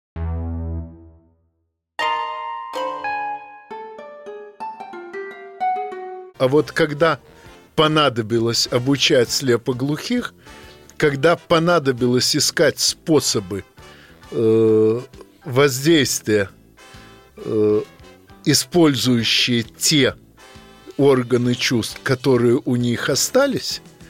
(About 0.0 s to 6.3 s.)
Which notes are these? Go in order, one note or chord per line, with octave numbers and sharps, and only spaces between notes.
E2
A#4 D#5 A5 A#5 C6
D3 C5 B5
G#5
A4
D5
G#4
A5
G5
F4
G4
F5
F#5
G#4
F#4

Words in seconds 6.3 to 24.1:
А вот когда понадобилось обучать слепоглухих, когда понадобилось искать способы э, воздействия, э, использующие те органы чувств, которые у них остались,